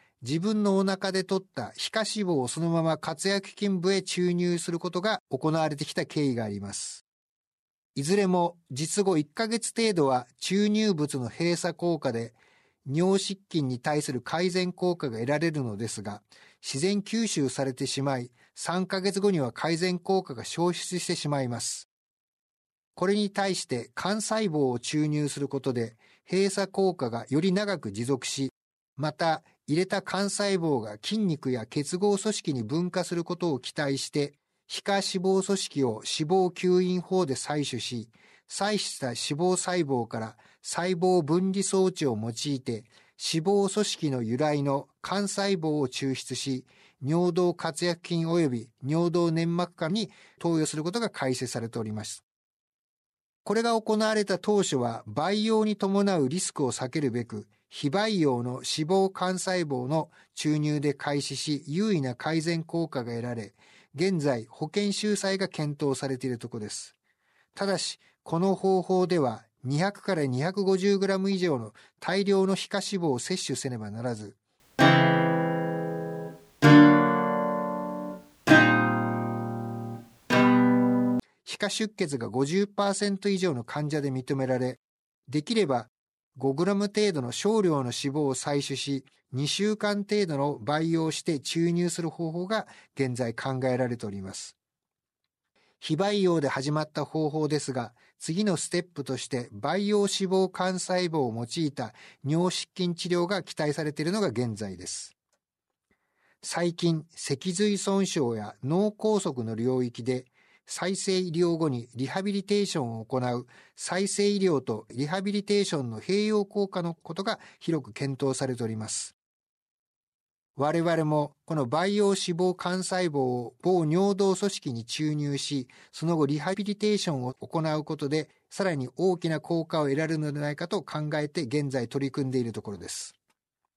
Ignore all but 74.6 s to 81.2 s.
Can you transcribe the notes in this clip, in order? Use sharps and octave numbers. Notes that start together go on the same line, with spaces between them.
C#3 E3 G#3 C4
D3 F#3 A#3 D4
A#2 G3 C4 D#4
B2 G3 B3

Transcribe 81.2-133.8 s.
皮下出血が50%以上の患者で認められ、できれば 5g 程度の少量の脂肪を採取し、2週間程度の培養して注入する方法が現在考えられております。非培養で始まった方法ですが、次のステップとして培養脂肪幹細胞を用いた尿失禁治療が期待されているのが現在です。最近、脊髄損傷や脳梗塞の領域で再生医療後にリハビリテーションを行う再生医療とリハビリテーションの併用効果のことが広く検討されております。我々もこの培養脂肪幹細胞を某尿道組織に注入し、その後リハビリテーションを行うことで、さらに大きな効果を得られるのではないかと考えて現在取り組んでいるところです。